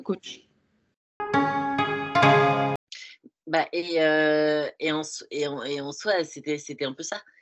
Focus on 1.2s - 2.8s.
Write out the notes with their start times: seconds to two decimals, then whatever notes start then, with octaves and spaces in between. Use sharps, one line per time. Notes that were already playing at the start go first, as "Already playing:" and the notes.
Already playing: G#4
1.33 C#4
1.78 G#4
2.15 F4
2.22 C#3 F3 G#3 G#4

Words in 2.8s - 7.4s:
Bah, et, euh, et, en, et, en, et en soi, c'était, c'était un peu ça.